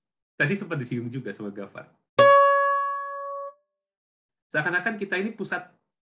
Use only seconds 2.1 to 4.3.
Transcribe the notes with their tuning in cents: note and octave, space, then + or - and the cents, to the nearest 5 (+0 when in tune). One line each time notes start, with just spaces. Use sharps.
C#5 +20